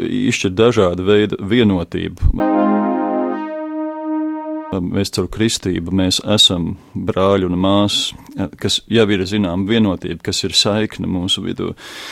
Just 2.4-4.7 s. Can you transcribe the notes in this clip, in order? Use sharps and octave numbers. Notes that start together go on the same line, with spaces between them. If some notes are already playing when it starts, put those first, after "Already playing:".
Already playing: G#3 C4 D#4
F4
D#4